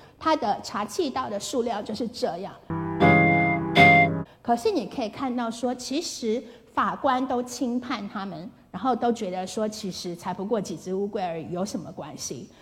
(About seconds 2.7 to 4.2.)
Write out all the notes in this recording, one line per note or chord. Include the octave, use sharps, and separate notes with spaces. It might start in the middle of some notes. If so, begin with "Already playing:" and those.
Already playing: G2 E3
G2 E3 G#3 C#4 F5
G2 E3 G#3 C#4 F5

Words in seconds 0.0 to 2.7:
它的查气道的数量就是这样。